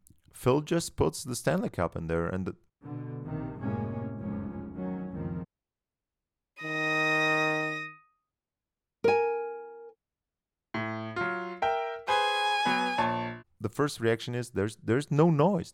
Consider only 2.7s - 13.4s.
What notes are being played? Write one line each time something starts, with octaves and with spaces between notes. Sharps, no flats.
B2 D3
A#1 C3 D#3
F#1 A2 C3 G#3 A#3 C#4
F1 C#2 F#2 A2 F3 C#4
D#3 F#3 C#4
F#1 C#2 D#3 F3 C4
D#3 D#6 A#6
A#4 G#5
A2
F#3 F4
A#4 E5 G5
G#4 B4 C5 G#5
F#3 B3 B4
A#1 C#5 A5